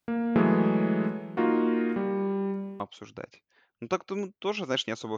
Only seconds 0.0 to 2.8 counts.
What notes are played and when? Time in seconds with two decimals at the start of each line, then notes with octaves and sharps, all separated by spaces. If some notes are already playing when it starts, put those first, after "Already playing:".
0.08 A#3
0.36 E3 F#3 G#3 A3 G#4
1.37 A#3 D#4 F4 F#4
1.96 G3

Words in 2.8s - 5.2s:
обсуждать? Ну, так ну, тоже, знаешь, не особо